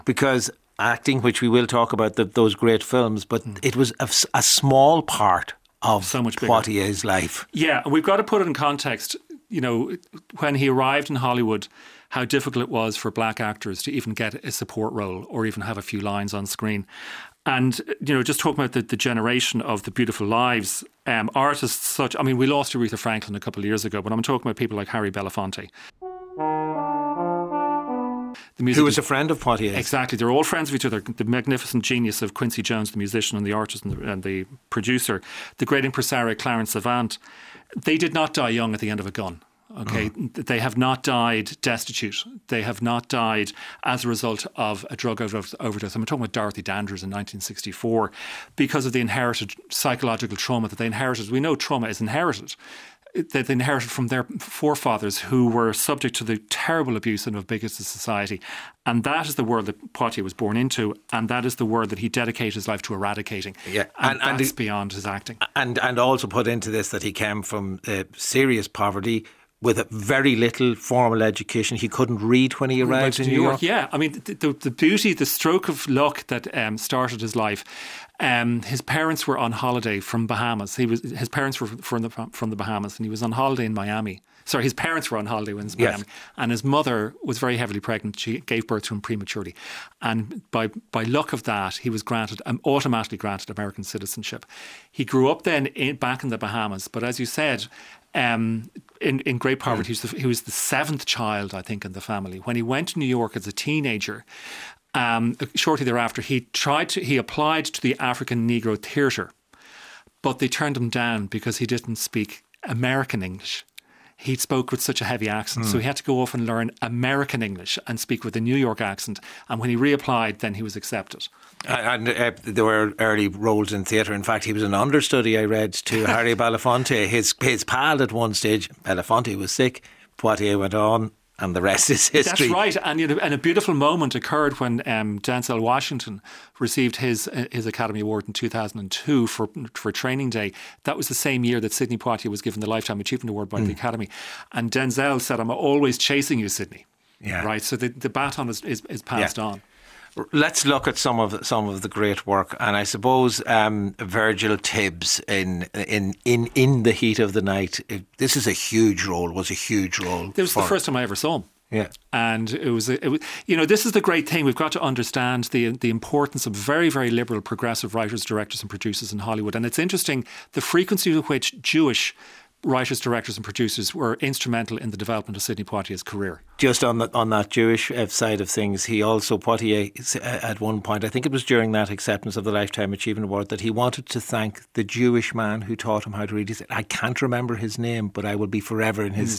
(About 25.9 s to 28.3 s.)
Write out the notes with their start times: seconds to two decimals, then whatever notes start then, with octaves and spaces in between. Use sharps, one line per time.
26.02 F#4
26.38 D#3
26.75 D4
27.16 F3
27.51 D4
27.88 B3